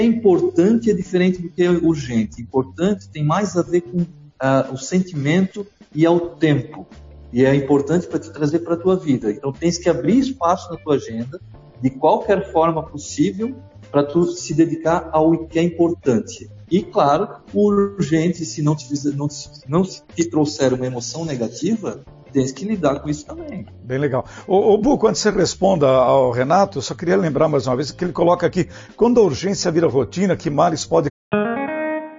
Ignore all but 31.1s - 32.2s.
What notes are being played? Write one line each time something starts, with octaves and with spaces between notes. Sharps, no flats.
G#3
A#3
C#4
D#4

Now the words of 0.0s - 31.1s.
importante é diferente do que é urgente. Importante tem mais a ver com uh, o sentimento e ao tempo. E é importante para te trazer para a tua vida. Então tens que abrir espaço na tua agenda de qualquer forma possível para tu se dedicar ao que é importante. E claro, o urgente, se não te, não, não te trouxer uma emoção negativa, tens que lidar com isso também. Bem legal. O, o Bu, quando você responda ao Renato, eu só queria lembrar mais uma vez que ele coloca aqui, quando a urgência vira rotina, que males pode